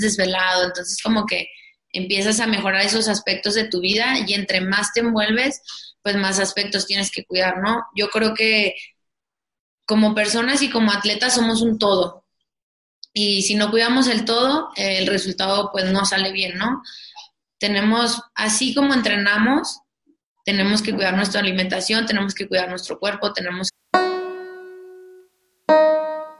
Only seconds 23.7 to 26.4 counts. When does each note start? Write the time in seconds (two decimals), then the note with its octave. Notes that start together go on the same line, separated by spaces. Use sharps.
23.94 F#4
25.69 D#4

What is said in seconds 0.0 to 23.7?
desvelado, entonces como que empiezas a mejorar esos aspectos de tu vida y entre más te envuelves, pues más aspectos tienes que cuidar, ¿no? Yo creo que como personas y como atletas somos un todo, y si no cuidamos el todo, el resultado pues no sale bien, ¿no? Tenemos, así como entrenamos, tenemos que cuidar nuestra alimentación, tenemos que cuidar nuestro cuerpo, tenemos